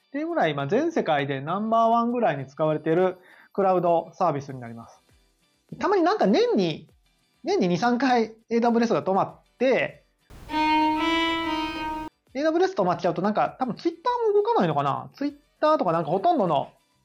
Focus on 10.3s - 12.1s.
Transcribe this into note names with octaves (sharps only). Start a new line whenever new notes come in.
D#4
E4
D#4